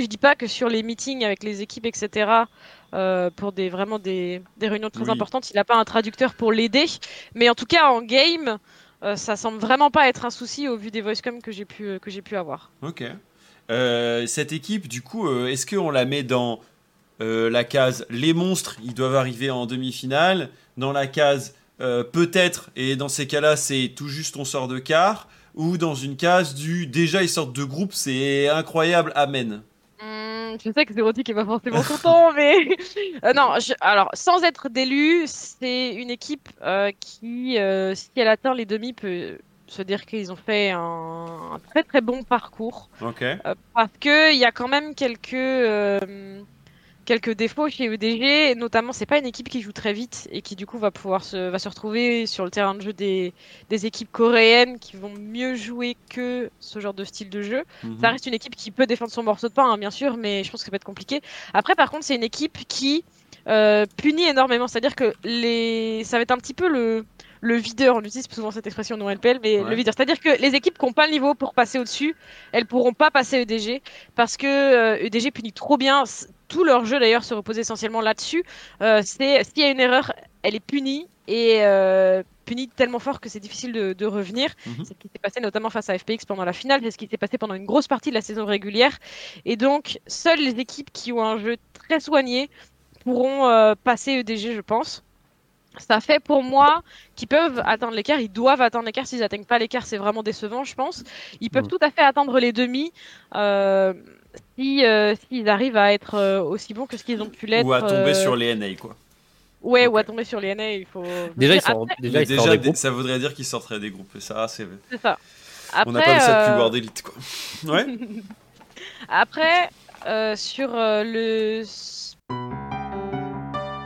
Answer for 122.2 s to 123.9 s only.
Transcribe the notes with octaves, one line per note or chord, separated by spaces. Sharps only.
B2 B5
C#2
C#2 G5
G3
C#3 F#5
C#2
C#2 D5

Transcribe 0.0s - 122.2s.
Je dis pas que sur les meetings avec les équipes, etc., euh, pour des vraiment des, des réunions très importantes. Il n'a pas un traducteur pour l'aider, mais en tout cas en game, euh, ça semble vraiment pas être un souci au vu des voicecom que j'ai pu euh, que j'ai pu avoir. Ok. Euh, cette équipe, du coup, est-ce qu'on la met dans la case les monstres Ils doivent arriver en demi-finale. Dans la case peut-être, et dans ces cas-là, c'est tout juste on sort de quart. Ou dans une case du déjà ils sortent de groupe, c'est incroyable, amen. Hmm, je sais que Zérotique est pas forcément content, mais euh, non. Alors, sans être d'élu, c'est une équipe euh, qui, euh, si elle atteint les demi, peut se dire qu'ils ont fait un, très très bon parcours. Ok. parce que il y a quand même quelques quelques défauts chez EDG, notamment c'est pas une équipe qui joue très vite et qui du coup va pouvoir se, va se retrouver sur le terrain de jeu des, des équipes coréennes qui vont mieux jouer que ce genre de style de jeu. Mhm. Ça reste une équipe qui peut défendre son morceau de pain, hein, bien sûr, mais je pense que ça va être compliqué. Après, par contre, c'est une équipe qui euh, punit énormément, c'est-à-dire que les, ça va être un petit peu le le videur, on utilise souvent cette expression non LPL, mais le videur. C'est-à-dire que les équipes qui n'ont pas le niveau pour passer au-dessus, elles pourront pas passer EDG parce que EDG euh, punit trop bien. Tout leur jeu d'ailleurs se repose essentiellement là-dessus. Euh, c'est s'il y a une erreur, elle est punie et euh, punis tellement fort que c'est difficile de, revenir. Mhm. C'est ce qui s'est passé notamment face à FPX pendant la finale, c'est ce qui s'est passé pendant une grosse partie de la saison régulière. Et donc, seules les équipes qui ont un jeu très soigné pourront euh, passer EDG, je pense. Ça fait pour moi qu'ils peuvent atteindre l'écart, ils doivent atteindre l'écart. S'ils n'atteignent pas l'écart, c'est vraiment décevant, je pense. Ils peuvent mm. tout à fait atteindre les demi euh, si euh, s'ils arrivent à être euh, aussi bons que ce qu'ils ont pu l'être. Ou à tomber sur les NA, quoi. Ouais, ou à tomber sur les NA, il faut. Déjà, ils sortent, déjà, déjà ça voudrait dire qu'ils sortiraient des groupes. Ça, c'est. ça. On n'a pas vu ça depuis War d'élite, quoi. Ouais. Après, sur le